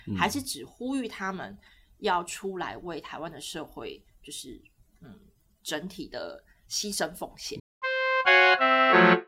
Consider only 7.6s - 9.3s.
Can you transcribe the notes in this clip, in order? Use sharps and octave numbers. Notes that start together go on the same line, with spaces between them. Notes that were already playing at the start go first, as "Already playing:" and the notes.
C5
F#4 C#5 F5 F#5 G#5 C6
C4 E5
F3 F#3 A3 C#5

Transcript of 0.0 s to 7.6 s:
嗯、还是只呼吁他们要出来为台湾的社会，就是嗯整体的牺牲奉献？